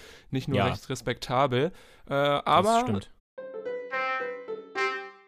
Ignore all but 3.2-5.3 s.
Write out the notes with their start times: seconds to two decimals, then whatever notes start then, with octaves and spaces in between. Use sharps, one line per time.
3.38 C5
3.54 A4
3.65 B4
3.92 C4 C5
4.20 B4
4.48 A4
4.75 C4 G4